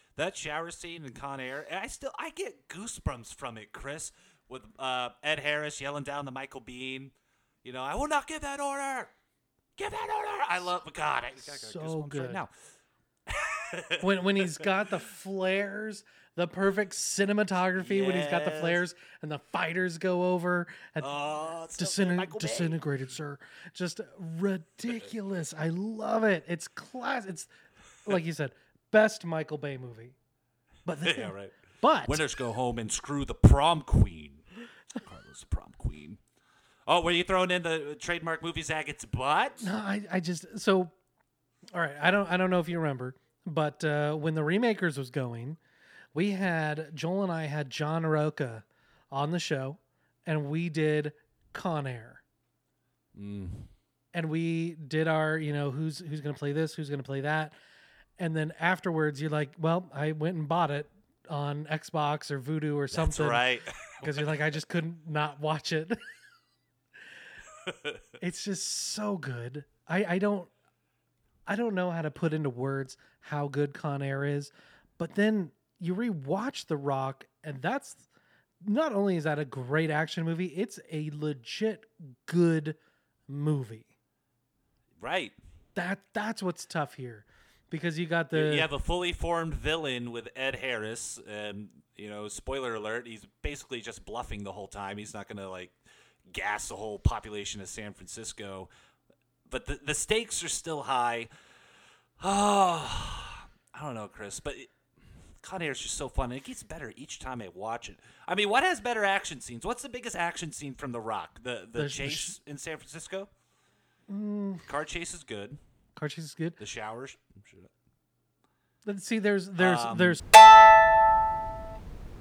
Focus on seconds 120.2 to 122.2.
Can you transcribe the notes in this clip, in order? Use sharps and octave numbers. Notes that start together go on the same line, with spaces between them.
E5 A5